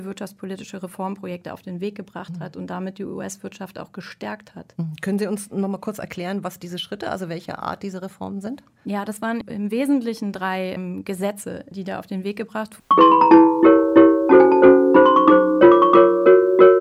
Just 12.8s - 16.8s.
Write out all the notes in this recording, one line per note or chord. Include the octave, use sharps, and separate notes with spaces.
C#6
E4 G#4 B4 C6
B5
A#5
E4 G#4 B4 A5
E4 G4 A#4 C#5
E4 G4 A#4 C#5
C#4 F#4 A4 C5 A5
G#5
A5
C#4 F#4 A4 C5
D#4 G#4 C5 B5
C6
C#6
D#4 G#4 C5 D6
F4 A#4 C#5
D6
C#6
F4 A#4 C#5 D6
F#4 A#4 C#5
F#4 A#4 C#5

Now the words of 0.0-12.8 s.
wirtschaftspolitische Reformprojekte auf den Weg gebracht hat und damit die US-Wirtschaft auch gestärkt hat. Mhm. Können Sie uns noch mal kurz erklären, was diese Schritte, also welche Art diese Reformen sind? Ja, das waren im Wesentlichen drei ähm, Gesetze, die da auf den Weg gebracht